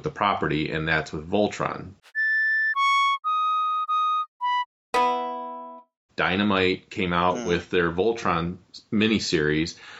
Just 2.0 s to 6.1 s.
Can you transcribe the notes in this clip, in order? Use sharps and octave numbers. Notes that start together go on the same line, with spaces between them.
A6
C#6
D#6
D#6
B5
B3 E4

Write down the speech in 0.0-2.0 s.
the property, and that's with Voltron.